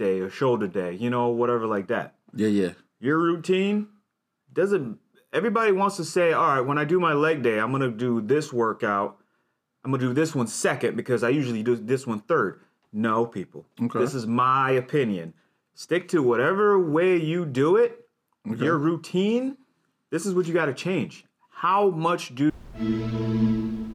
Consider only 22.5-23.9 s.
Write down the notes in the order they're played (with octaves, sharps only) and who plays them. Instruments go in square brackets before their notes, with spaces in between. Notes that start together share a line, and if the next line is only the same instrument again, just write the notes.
[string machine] A#2 A3 E4 E5